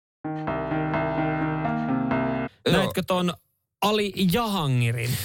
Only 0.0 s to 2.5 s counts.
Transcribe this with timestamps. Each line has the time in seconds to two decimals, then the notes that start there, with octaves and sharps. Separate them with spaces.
0.24 D#3
0.47 C2
0.71 D#3
0.94 C2
1.17 D#3
1.41 D#3
1.65 A#3
1.88 C3
2.11 C2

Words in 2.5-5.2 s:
Näitkö ton Ali Jahangirin.